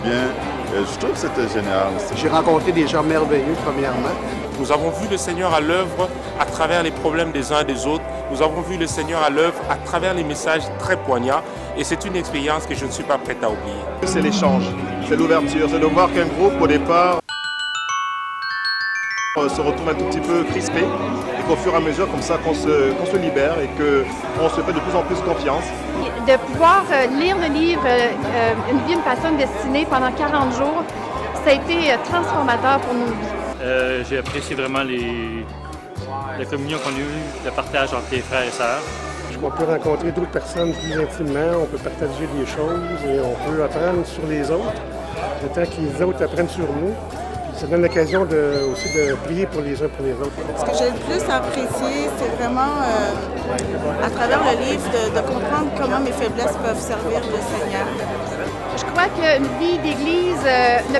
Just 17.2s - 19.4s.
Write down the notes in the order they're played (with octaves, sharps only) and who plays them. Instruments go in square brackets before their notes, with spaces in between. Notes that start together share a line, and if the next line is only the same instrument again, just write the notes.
[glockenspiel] A5 D6 F#6 G6 F#7
F#6 F#7
F#6 F#7
E6 E7
C#6 C#7
G6
C#6 F#6 A6
G6
A6
D7
C#7
B6
C#6 C#7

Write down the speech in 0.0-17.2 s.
bien. Et je trouve que c'était génial. J'ai rencontré des gens merveilleux, premièrement. Nous avons vu le Seigneur à l'œuvre à travers les problèmes des uns et des autres. Nous avons vu le Seigneur à l'œuvre à travers les messages très poignants. Et c'est une expérience que je ne suis pas prêt à oublier. C'est l'échange, c'est l'ouverture, c'est de voir qu'un groupe au départ